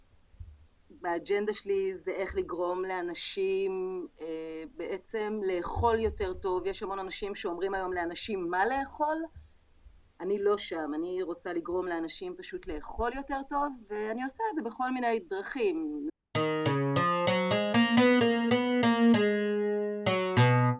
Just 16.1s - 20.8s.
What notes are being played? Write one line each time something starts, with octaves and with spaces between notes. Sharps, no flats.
D#3
C#3
F3
F#3
G#3
A#3
B3
A#3
B3
A#3
G#3
F#3
B2